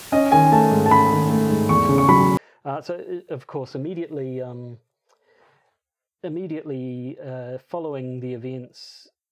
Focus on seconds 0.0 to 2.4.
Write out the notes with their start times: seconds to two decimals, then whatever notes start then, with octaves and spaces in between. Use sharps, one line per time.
0.12 C#4 D#5
0.32 D#3 G#5
0.52 A3 A5
0.71 G#2
0.86 A5
0.91 C#4 B5
1.11 D#3
1.30 A3
1.49 G#2
1.69 E2 C#6
1.89 C#3
1.98 C#6
2.08 F#3 B5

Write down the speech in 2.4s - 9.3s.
Uh, so, uh, of course, immediately. Um, immediately uh, following the events,